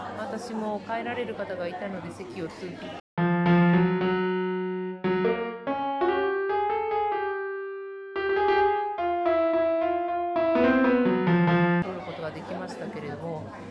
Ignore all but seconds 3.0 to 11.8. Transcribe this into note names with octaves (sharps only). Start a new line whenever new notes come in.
F3
F3
F#3
F#3
F#3
A#3
C#4
F#4
G4
G#4
A4
G#4
G4
G4
G4
G#4
G4
G#4
F4
E4
E4
F4
F4
E4
B3
C4
B3
F#3
F3
F3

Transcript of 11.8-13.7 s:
ことができましたけれども